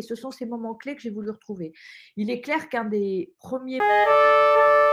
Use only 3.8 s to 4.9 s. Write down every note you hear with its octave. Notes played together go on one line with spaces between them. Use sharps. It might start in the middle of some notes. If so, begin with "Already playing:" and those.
Already playing: G#4
D#5
A4 D5
A4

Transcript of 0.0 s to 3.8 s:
et ce sont ces moments clés que j'ai voulu retrouver. Il est clair qu'un des premiers